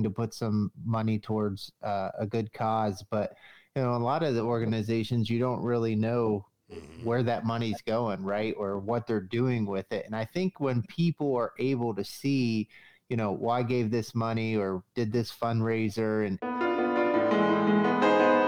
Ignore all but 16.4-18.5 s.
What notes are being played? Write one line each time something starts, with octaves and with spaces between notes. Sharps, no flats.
B3
D4 F4
B3
D4 F4
A2
E3 G#3
A2
E3 G#3
B3
D#4 G#4 C5
B3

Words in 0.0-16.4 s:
to put some money towards uh, a good cause but you know a lot of the organizations you don't really know mm-hmm. where that money's going right or what they're doing with it and i think when people are able to see you know why gave this money or did this fundraiser and